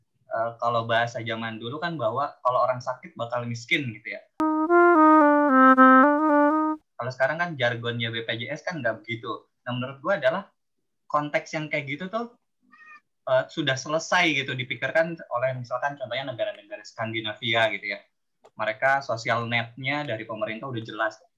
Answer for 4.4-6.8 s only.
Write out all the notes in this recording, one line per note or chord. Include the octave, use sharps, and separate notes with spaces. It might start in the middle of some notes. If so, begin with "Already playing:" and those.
Already playing: D#4
F4
D#4
D4
C4
C4
D4
D#4
D4
D#4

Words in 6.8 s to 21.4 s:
Kalau sekarang kan jargonnya BPJS kan nggak begitu. Nah menurut gua adalah konteks yang kayak gitu tuh eh, sudah selesai gitu dipikirkan oleh misalkan contohnya negara-negara Skandinavia gitu ya. Mereka sosial netnya dari pemerintah udah jelas.